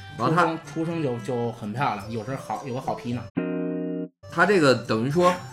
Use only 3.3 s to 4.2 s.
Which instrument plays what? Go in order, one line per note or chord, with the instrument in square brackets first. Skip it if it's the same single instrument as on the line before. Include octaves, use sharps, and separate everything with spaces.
[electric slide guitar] F3 C4 D4 F#4 A#4 D#5